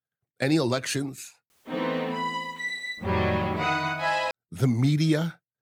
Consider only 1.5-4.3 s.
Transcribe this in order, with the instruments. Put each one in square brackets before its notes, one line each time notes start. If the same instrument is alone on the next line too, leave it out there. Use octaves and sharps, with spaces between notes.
[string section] E3 A3 B3 C4 D#4
B5
B6
F2 A2 D#3 F#3 G3
D#3 E4 F#5 D#6
C5 D#5 E5 G#5 B5